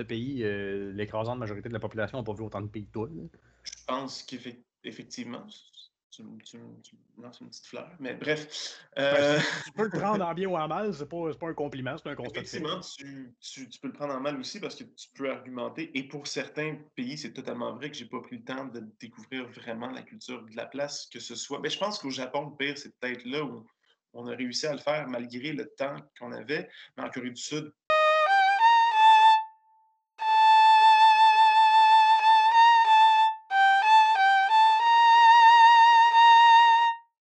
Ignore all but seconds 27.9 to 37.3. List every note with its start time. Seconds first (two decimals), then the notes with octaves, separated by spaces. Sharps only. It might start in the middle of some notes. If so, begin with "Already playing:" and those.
Already playing: D#5
28.29 G5
28.61 A#5
28.94 A5
30.25 A5
32.22 A5
32.54 A#5
32.87 A5
33.53 G5
33.85 A5
34.18 G5
34.51 A5
34.83 A#5
36.15 A#5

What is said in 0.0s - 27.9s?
de pays, euh, l'écrasante majorité de la population n'a pas vu autant de pays que toi. Je pense qu'effectivement, tu, me lances une petite fleur. Mais bref. Euh, tu peux le prendre en bien ou en mal, c'est pas, pas un compliment, c'est un constat. Effectivement, tu, tu, peux le prendre en mal aussi parce que tu peux argumenter. Et pour certains pays, c'est totalement vrai que j'ai pas pris le temps de découvrir vraiment la culture de la place, que ce soit. Mais je pense qu'au Japon, le pire, c'est peut-être là où on a réussi à le faire malgré le temps qu'on avait. Mais en Corée du Sud,